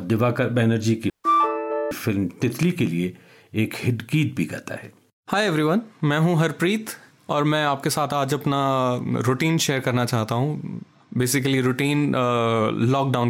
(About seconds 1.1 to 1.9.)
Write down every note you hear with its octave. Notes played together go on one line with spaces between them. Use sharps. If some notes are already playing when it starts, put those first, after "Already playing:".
E4 D6
A4 D5 A5
E4
A4 D5 A5